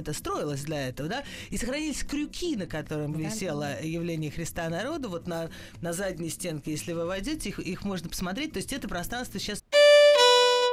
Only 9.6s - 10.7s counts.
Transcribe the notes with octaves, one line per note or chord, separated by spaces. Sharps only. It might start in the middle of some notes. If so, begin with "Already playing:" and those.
D5
B4